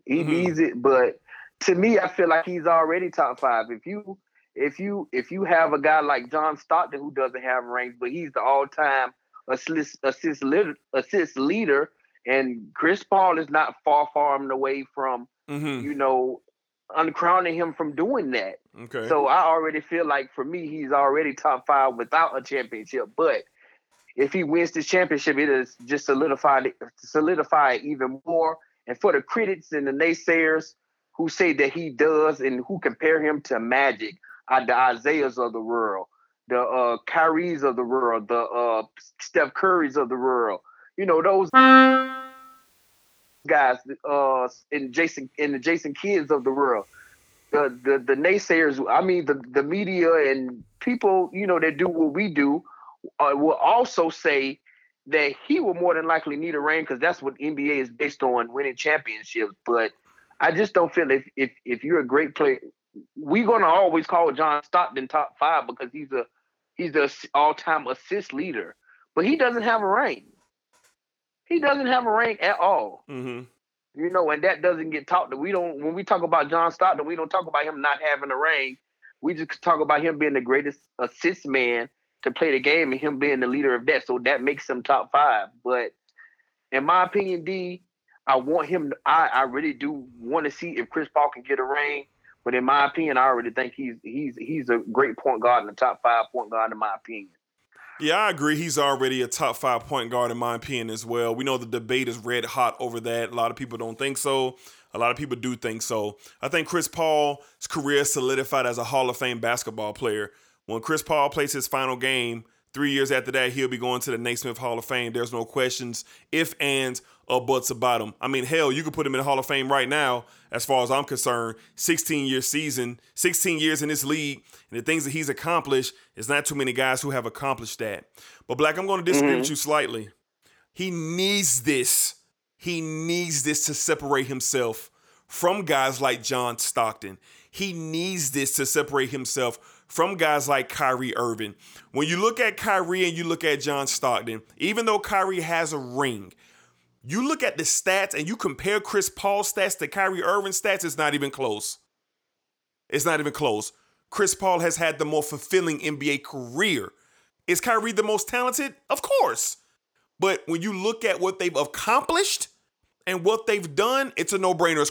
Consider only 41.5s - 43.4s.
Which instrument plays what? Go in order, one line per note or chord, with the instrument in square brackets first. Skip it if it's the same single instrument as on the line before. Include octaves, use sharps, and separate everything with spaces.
[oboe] C4